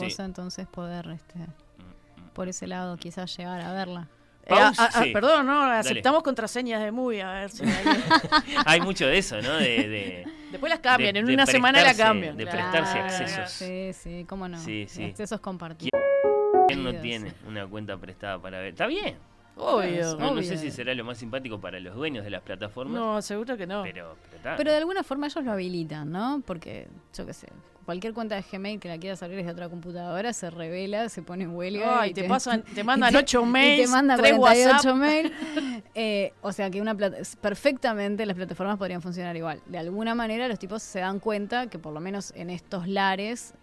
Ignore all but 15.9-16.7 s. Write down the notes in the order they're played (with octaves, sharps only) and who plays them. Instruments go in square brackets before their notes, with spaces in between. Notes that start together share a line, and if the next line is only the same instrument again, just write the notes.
[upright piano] C#5
G#4
F#4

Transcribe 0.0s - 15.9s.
cosa, entonces poder este, Mm, mm. por ese lado quizás llegar a verla. Eh, ah, ah, sí. Perdón, no, aceptamos contraseñas de movie, a ver si hay- hay mucho de eso, ¿no? De, de- Después las cambian, de- en de una semana la cambian. De prestarse Claro, accesos. Sí, sí, cómo no. Sí, sí. Accesos compartidos.